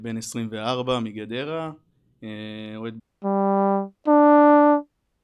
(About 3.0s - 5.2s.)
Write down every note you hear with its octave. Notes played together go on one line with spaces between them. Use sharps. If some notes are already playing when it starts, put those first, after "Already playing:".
G3
D4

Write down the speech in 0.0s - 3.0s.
בן 24 מגדרה, אה, אוהד